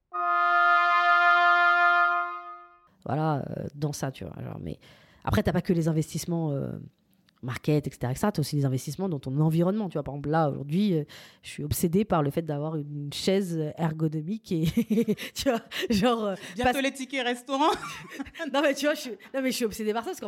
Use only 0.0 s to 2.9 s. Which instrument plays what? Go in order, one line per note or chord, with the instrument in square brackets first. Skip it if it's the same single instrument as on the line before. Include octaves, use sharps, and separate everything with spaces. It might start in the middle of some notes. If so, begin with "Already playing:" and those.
[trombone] F4 [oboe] D#6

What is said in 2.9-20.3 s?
voilà euh, dans ça tu vois mais après t'as pas que les investissements euh, market etc etc t'as aussi des investissements dans ton environnement. Tu vois par exemple là aujourd'hui euh, je suis obsédée par le fait d'avoir une chaise ergonomique et tu vois genre bientôt les tickets restaurant. Non mais tu vois je suis non mais je suis obsédée par ça parce qu'en